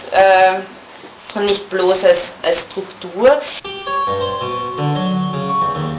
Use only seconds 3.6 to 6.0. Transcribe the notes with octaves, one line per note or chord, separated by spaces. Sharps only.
G4
C#5
G2
C5
B2
D3
F#3
C#3
C#6
E2
D#2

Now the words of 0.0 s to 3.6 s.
äh, und nicht bloß als, als Struktur,